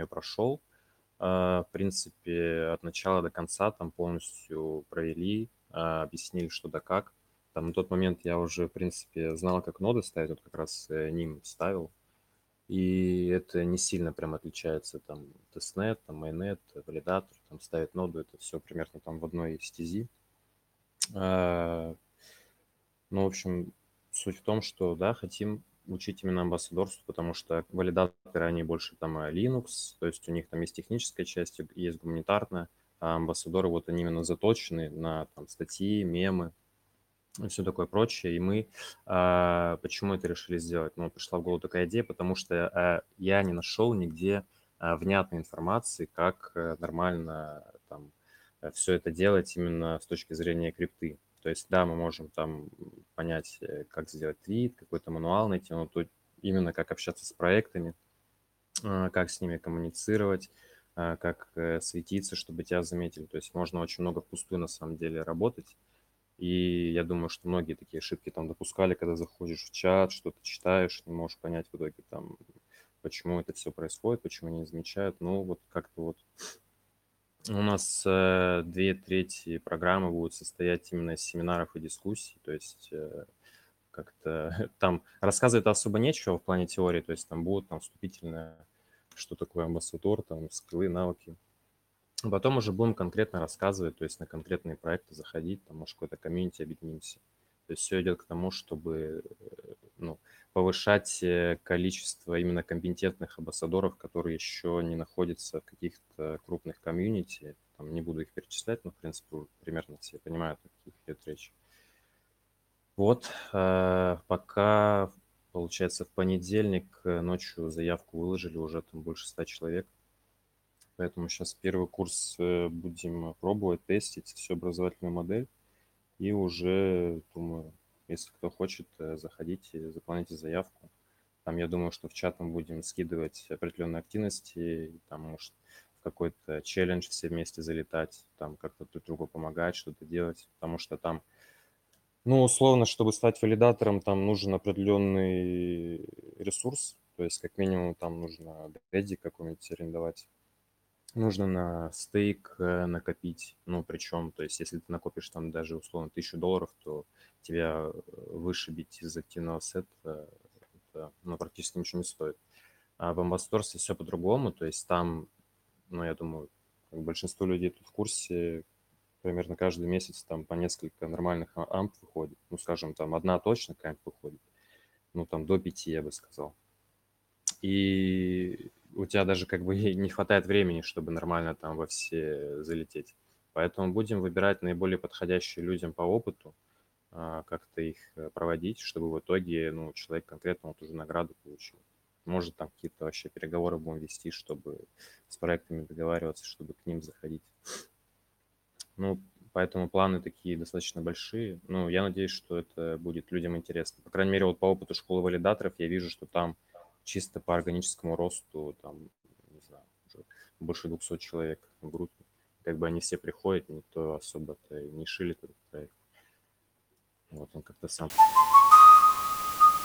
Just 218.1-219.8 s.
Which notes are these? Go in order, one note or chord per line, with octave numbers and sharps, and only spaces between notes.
A5
C6
C#6
D#6
D#6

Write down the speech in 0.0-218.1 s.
ее прошел. А, в принципе, от начала до конца там полностью провели, а, объяснили, что да как. Там на тот момент я уже, в принципе, знал, как ноды ставить, вот как раз э, ним ставил. И это не сильно прям отличается, там, тестнет, там, майнет, валидатор, там, ставить ноду, это все примерно там в одной стези. А, ну, в общем, суть в том, что, да, хотим учить именно амбассадорству, потому что валидаторы, они больше там Linux, то есть у них там есть техническая часть, есть гуманитарная, а амбассадоры вот они именно заточены на там статьи, мемы, и все такое прочее. И мы а, почему это решили сделать? Ну, пришла в голову такая идея, потому что а, я не нашел нигде а, внятной информации, как а, нормально там все это делать именно с точки зрения крипты. То есть, да, мы можем там понять, э, как сделать твит, какой-то мануал найти, но тут именно как общаться с проектами, а, как с ними коммуницировать, а, как э, светиться, чтобы тебя заметили. То есть можно очень много впустую на самом деле работать. И я думаю, что многие такие ошибки там допускали, когда заходишь в чат, что-то читаешь, не можешь понять в итоге там, почему это все происходит, почему они не замечают. Ну, вот как-то вот у нас э, две трети программы будут состоять именно из семинаров и дискуссий, то есть э, как-то там рассказывать особо нечего в плане теории, то есть там будут там вступительное, что такое амбассадор, там скиллы, навыки. Потом уже будем конкретно рассказывать, то есть на конкретные проекты заходить, там, может, какой-то комьюнити объединимся. То есть все идет к тому, чтобы э, ну, повышать э, количество именно компетентных амбассадоров, которые еще не находятся в каких-то крупных комьюнити. Там не буду их перечислять, но, в принципе, примерно все понимают, о каких идет речь. Вот, э, пока, получается, в понедельник ночью заявку выложили уже там больше ста человек. Поэтому сейчас первый курс э, будем пробовать, тестить всю образовательную модель. И уже, думаю, если кто хочет, э, заходите, заполняйте заявку. Там, я думаю, что в чат мы будем скидывать определенные активности, там, может, в какой-то челлендж все вместе залетать, там, как-то друг другу помогать, что-то делать, потому что там, ну, условно, чтобы стать валидатором, там нужен определенный ресурс, то есть как минимум там нужно Reddit какой-нибудь арендовать, нужно на стейк э, накопить. Ну, причем, то есть, если ты накопишь там даже условно тысячу долларов, то тебя э, вышибить из активного сета это, ну, практически ничего не стоит. А в амбассадорстве все по-другому, то есть там, ну, я думаю, большинство людей тут в курсе, примерно каждый месяц там по несколько нормальных амп выходит. Ну, скажем, там одна точно амп выходит. Ну, там до пяти, я бы сказал. И у тебя даже как бы не хватает времени, чтобы нормально там во все залететь. Поэтому будем выбирать наиболее подходящие людям по опыту, а, как-то их э, проводить, чтобы в итоге ну, человек конкретно вот уже награду получил. Может, там какие-то вообще переговоры будем вести, чтобы с проектами договариваться, чтобы к ним заходить. Ну, поэтому планы такие достаточно большие. Ну, я надеюсь, что это будет людям интересно. По крайней мере, вот по опыту школы валидаторов я вижу, что там чисто по органическому росту, там, не знаю, уже больше 200 человек в группе. Как бы они все приходят, никто особо-то не шилит этот проект. Вот он как-то сам